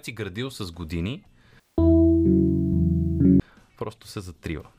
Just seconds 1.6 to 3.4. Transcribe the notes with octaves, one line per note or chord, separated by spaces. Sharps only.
E2 E4
C#3 F#3
E2
C#3 F#3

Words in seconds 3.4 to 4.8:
просто се затрива.